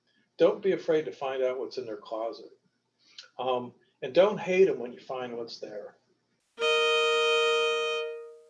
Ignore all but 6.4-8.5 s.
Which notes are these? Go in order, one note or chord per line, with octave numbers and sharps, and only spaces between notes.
A#4 D#5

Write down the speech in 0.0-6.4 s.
Don't be afraid to find out what's in their closet. Um, and don't hate them when you find what's there.